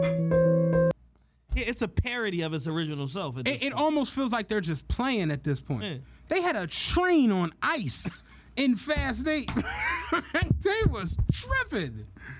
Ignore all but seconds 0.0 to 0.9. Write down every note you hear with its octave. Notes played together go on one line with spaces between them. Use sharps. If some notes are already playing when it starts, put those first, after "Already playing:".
Already playing: E3 C#5
E3
C5
E3
C5